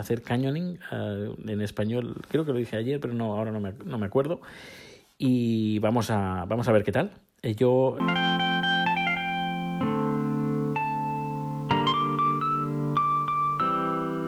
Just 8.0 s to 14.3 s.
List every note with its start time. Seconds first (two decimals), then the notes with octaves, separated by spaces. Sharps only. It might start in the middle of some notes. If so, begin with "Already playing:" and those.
Already playing: F3 A3 C4
8.08 F5
8.16 G5
8.39 G5
8.63 G5
8.86 A5
8.96 G5
9.07 F5
9.17 G5
9.81 D3 A3 C4
10.76 A5
11.71 D3 G3 A#3 A#5
11.87 C6
11.94 D6
12.19 D6
12.41 E6
12.97 D6
13.28 D6
13.60 E3 G3 C4 E6